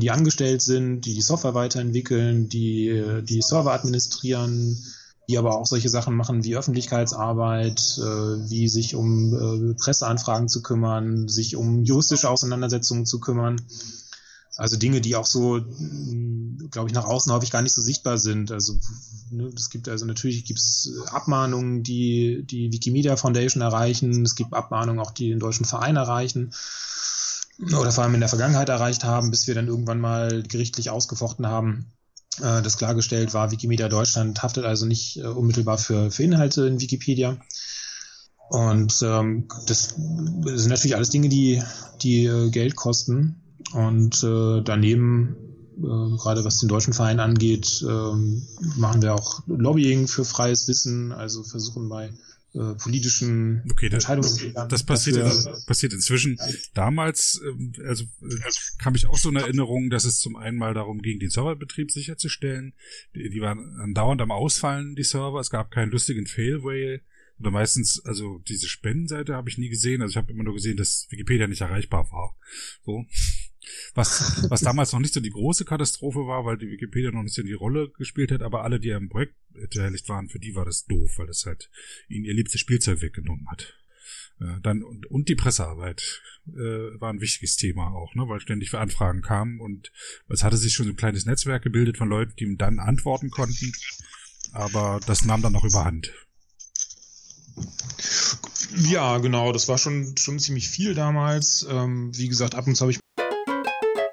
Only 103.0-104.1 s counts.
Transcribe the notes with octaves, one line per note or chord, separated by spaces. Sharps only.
F4 B4 D5 D#5
G#4
C#4 B4 C5
C5 G#5
A4
G#4 C#5 E5